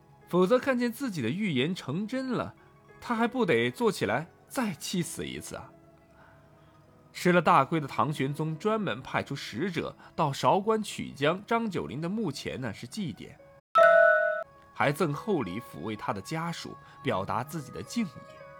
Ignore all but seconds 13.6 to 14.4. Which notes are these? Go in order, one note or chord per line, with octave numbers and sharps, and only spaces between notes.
D#5 E5 E6 F#6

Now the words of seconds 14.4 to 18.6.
还赠厚礼抚慰他的家属，表达自己的敬意。